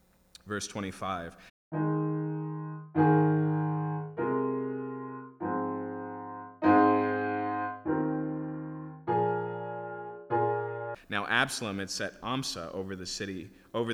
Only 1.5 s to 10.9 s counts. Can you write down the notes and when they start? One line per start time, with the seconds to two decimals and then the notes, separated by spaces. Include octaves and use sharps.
1.72 D#3 G#3 D#4
2.94 G#2 D#3 A#3 G#4
4.17 C3 G#3 F4 A#4
5.40 G#2 F3 G#3 C4
6.62 G#2 G#3 C4 D#4
7.85 D#2 D#3 C4 F4 A#4
9.07 A#2 F3 A#3 G#4
10.30 A#2 A#3 F4 G#4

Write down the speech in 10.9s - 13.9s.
Now Absalom had set Amasa over the city, over